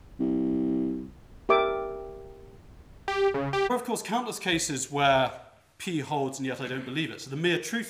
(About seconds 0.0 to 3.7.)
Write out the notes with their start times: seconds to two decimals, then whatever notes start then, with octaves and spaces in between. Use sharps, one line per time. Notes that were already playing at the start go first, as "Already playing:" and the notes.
0.20 C2
1.49 G4 A#4 E5 D6
3.08 G4
3.34 C#3
3.53 G4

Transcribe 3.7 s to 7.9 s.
are, of course, countless cases where P holds and yet I don't believe it. So the mere truth